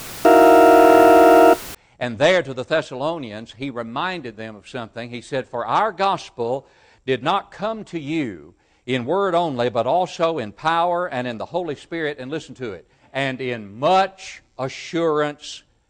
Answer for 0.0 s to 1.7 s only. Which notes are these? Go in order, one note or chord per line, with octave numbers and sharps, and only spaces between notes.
D#4 E4 F#4 A#4 E5 F5